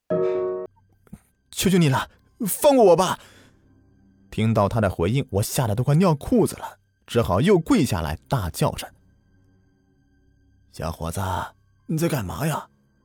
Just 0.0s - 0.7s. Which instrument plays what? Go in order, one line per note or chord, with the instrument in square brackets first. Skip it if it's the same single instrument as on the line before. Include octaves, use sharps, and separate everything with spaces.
[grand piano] F#3 [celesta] A#4 D#5
[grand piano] F#4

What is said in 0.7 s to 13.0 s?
求求你了，放过我吧！听到他的回应，我吓得都快尿裤子了，只好又跪下来大叫着：“小伙子，你在干嘛呀？